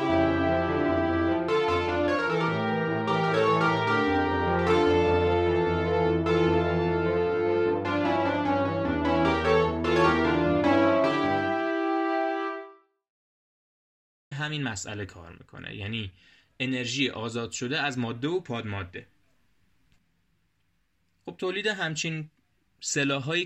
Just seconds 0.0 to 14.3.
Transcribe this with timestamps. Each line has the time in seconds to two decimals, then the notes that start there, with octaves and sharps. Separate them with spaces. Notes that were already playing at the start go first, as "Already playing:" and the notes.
Already playing: C#3 E4 G4
0.09 F2
0.29 F2
0.49 F3
0.68 D3
0.88 F2
1.08 F2
1.28 F3
1.48 D3 F4 A4
1.68 F2 F4 A4
1.88 F2 D4 F4
2.08 F3 C#5
2.19 A#4
2.28 E3 A4
2.40 G4 A#4
2.48 A2
2.68 E3
2.87 A2
3.07 E3 G4 A#4
3.24 A2 A#4
3.34 A4 C#5
3.48 E3
3.61 G4 A#4
3.67 A2
3.87 D3 G4 A#4
4.07 F2
4.27 F2
4.47 F3
4.59 G4
4.66 D3 F4 A4
4.86 F2
5.06 F2
5.27 F3
5.47 E3
5.66 F2
5.86 E3
6.06 F2
6.26 E3 F4 A4
6.46 F2
6.66 E3
6.86 F2
7.06 F3
7.26 G2
7.45 F3
7.66 G2
7.85 F3 D4 F4
8.05 G2 C#4 E4
8.20 E4
8.25 F3 D4
8.45 G2 C#4
8.65 E3 C#4
8.85 E2 D4
9.05 E3 C#4 E4
9.25 E2 G4 A#4
9.44 E3 A4 C#5
9.64 E2
9.84 E3 F4 A4
9.96 C#5
10.04 E2 G4 A#4
10.24 D3 D4 F4
10.44 G2
10.64 G2 C#4 E4
10.84 F3
11.04 D3 E4 G4
11.24 G2